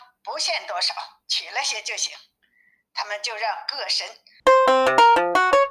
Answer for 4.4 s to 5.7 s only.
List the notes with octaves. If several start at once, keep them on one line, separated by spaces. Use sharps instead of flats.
C5
C4
C3
A#4
F3
F#4
C#5